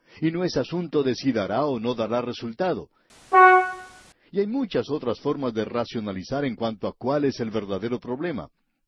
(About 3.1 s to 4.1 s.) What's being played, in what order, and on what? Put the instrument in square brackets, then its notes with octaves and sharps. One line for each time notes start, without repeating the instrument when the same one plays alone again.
[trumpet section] F#4